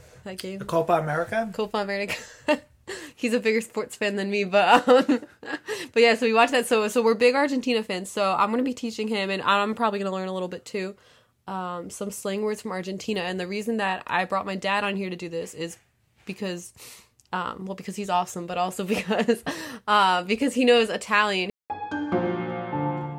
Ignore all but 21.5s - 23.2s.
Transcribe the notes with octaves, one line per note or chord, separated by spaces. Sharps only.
G#5
D4 G6
A#2 F3 F#3
D3 A5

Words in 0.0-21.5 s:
that game? The Copa America? Copa America. He's a bigger sports fan than me, but um, but yeah. So we watched that. So so we're big Argentina fans. So I'm gonna be teaching him, and I'm probably gonna learn a little bit too, um, some slang words from Argentina. And the reason that I brought my dad on here to do this is because, um, well, because he's awesome, but also because uh, because he knows Italian.